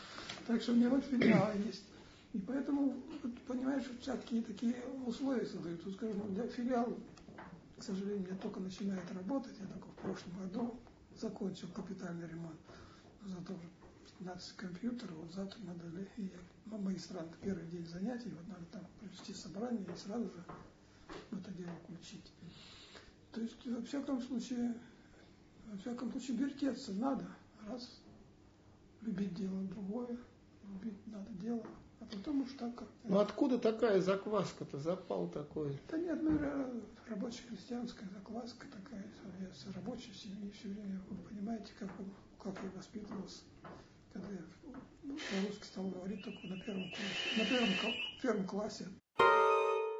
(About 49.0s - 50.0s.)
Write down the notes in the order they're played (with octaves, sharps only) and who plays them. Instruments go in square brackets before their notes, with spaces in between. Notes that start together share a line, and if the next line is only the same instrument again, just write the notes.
[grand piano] G4 C#5 [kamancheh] A4 D#6 [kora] A#4 [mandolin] D#5 C6 F6